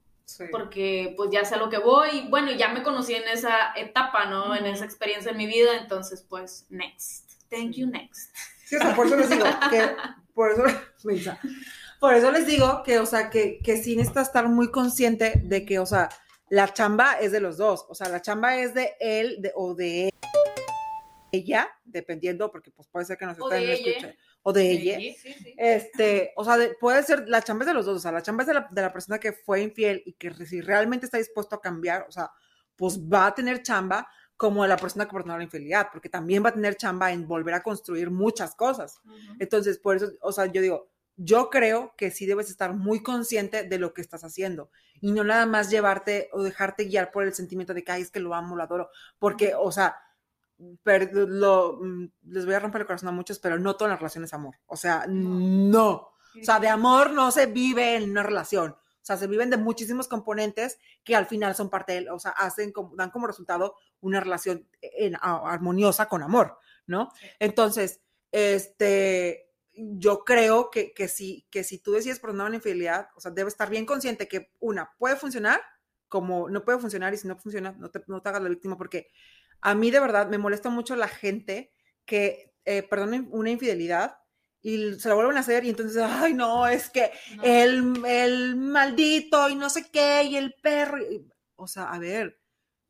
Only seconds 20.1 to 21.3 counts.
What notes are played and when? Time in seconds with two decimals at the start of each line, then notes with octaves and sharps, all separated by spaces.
20.23 G#5
20.34 D5
20.45 G#4
20.57 C5
20.68 A5